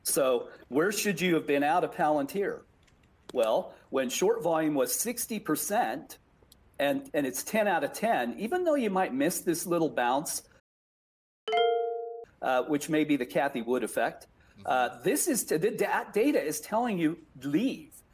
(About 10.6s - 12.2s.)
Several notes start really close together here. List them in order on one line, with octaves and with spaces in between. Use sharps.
A4 F5 A#4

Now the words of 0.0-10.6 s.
So, where should you have been out of Palantir? Well, when short volume was 60% and, and it's 10 out of 10, even though you might miss this little bounce,